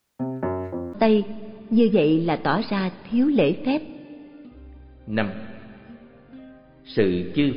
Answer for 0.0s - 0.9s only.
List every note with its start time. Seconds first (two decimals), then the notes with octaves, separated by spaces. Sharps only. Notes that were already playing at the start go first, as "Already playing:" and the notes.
0.19 C3
0.43 F#2
0.72 F2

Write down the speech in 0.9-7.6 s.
tây như vậy là tỏ ra thiếu lễ phép. Năm sự chư